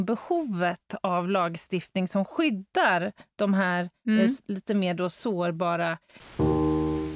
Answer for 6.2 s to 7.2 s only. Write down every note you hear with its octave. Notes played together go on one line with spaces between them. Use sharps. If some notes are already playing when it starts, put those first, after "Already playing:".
D#2